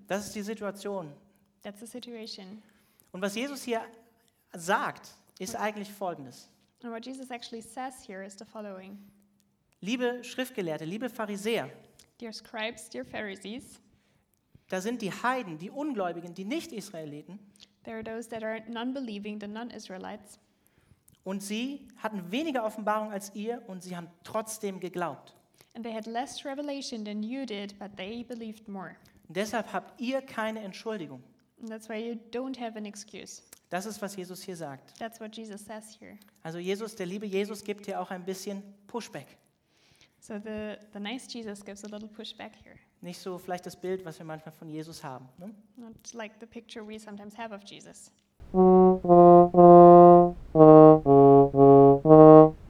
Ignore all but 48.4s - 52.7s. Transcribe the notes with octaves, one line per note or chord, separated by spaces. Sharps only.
F#3
F3
F3
D#3
C#3
C#3
D#3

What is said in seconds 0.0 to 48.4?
Das ist die Situation. That's the situation. Und was Jesus hier sagt, ist eigentlich Folgendes. And what Jesus actually says here is the following Liebe Schriftgelehrte, liebe Pharisäer, Dear scribes, dear Pharisees, da sind die Heiden, die Ungläubigen, die Nicht-Israeliten there are those that are non believing, the non Israelites, und sie hatten weniger Offenbarung als ihr und sie haben trotzdem geglaubt. and they had less revelation than you did, but they believed more. Und deshalb habt ihr keine Entschuldigung. And that's why you don't have an excuse. Das ist, was Jesus hier sagt. That's what Jesus says here. Also Jesus, der liebe Jesus gibt hier auch ein bisschen Pushback. So the, the nice Jesus gives a little pushback here. Nicht so vielleicht das Bild, was wir manchmal von Jesus haben. Ne? Not like the picture we sometimes have of Jesus.